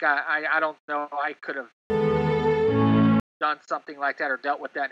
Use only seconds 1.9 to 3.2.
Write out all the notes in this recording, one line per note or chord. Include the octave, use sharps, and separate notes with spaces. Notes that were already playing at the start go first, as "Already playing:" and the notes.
Already playing: E2 D#3 G#3 B3 A4
A2 E3 A3 C#4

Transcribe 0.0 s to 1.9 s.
I, I I don't know. I could have